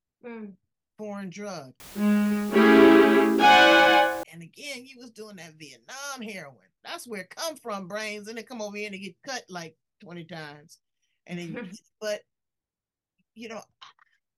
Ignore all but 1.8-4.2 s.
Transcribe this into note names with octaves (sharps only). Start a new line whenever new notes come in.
G#3
A3 C#4 E4 G4 G#4
E4 C5 D5 F#5 G#5